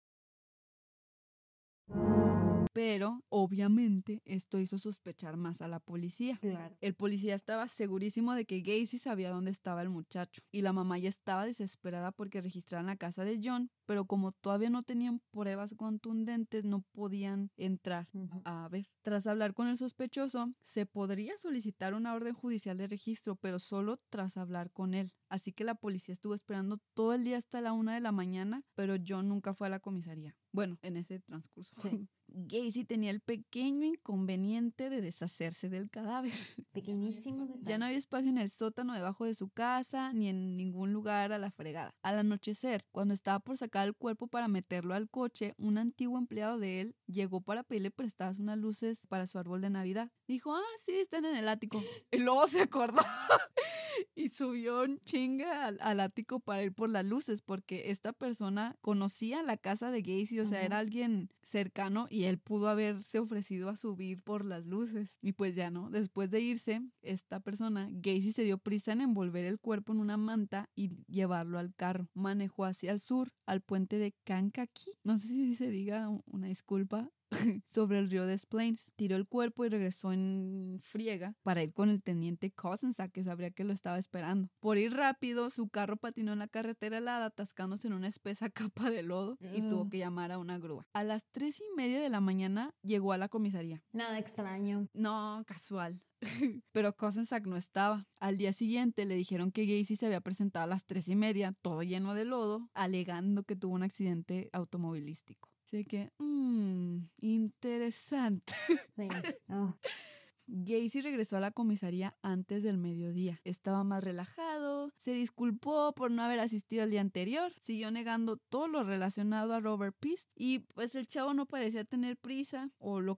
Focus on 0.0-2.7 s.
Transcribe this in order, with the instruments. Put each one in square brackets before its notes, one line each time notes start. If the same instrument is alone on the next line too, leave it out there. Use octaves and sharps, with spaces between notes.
[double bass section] G1 D#2 F3 G#3 A3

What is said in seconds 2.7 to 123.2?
Pero, obviamente, esto hizo sospechar más a la policía. Claro. El policía estaba segurísimo de que Gacy sabía dónde estaba el muchacho y la mamá ya estaba desesperada porque registraran la casa de John, pero como todavía no tenían pruebas contundentes no podían entrar a ver. Tras hablar con el sospechoso, se podría solicitar una orden judicial de registro, pero solo tras hablar con él. Así que la policía estuvo esperando todo el día hasta la una de la mañana, pero John nunca fue a la comisaría. Bueno, en ese transcurso. Sí. Gacy tenía el pequeño inconveniente de deshacerse del cadáver. Pequeñísimo. Ya no había espacio en el sótano debajo de su casa ni en ningún lugar a la fregada. Al anochecer, cuando estaba por sacar el cuerpo para meterlo al coche, un antiguo empleado de él llegó para pedirle prestadas unas luces para su árbol de Navidad. Dijo, ah, sí, están en el ático. Y luego se acordó y subió un chinga al, al ático para ir por las luces porque esta persona conocía la casa de Gacy, o sea, Ajá. era alguien cercano y él pudo haberse ofrecido a subir por las luces. Y pues ya no, después de irse, esta persona, Gacy se dio prisa en envolver el cuerpo en una manta y llevarlo al carro. Manejó hacia el sur, al puente de Kankakee. No sé si se diga una disculpa sobre el río Des Plaines. Tiró el cuerpo y regresó en friega para ir con el teniente Cosensack, que sabría que lo estaba esperando. Por ir rápido, su carro patinó en la carretera helada, atascándose en una espesa capa de lodo y tuvo que llamar a una grúa. A las tres y media de la mañana llegó a la comisaría. Nada extraño. No, casual. Pero Kosensak no estaba. Al día siguiente le dijeron que Gacy se había presentado a las tres y media, todo lleno de lodo, alegando que tuvo un accidente automovilístico. Así que, mmm, interesante. Sí. Gacy regresó a la comisaría antes del mediodía. Estaba más relajado, se disculpó por no haber asistido el día anterior, siguió negando todo lo relacionado a Robert Pist y pues el chavo no parecía tener prisa o lo